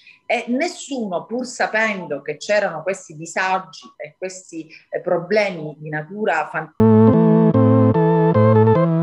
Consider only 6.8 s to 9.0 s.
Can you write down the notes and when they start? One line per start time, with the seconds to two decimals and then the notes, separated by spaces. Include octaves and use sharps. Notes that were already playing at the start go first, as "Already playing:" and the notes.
Already playing: A2 A3
7.07 C4
7.13 E3 A3
7.54 A2 C4
7.94 E3 A4
8.34 A2 C5
8.55 A4
8.67 A4
8.75 E3 C5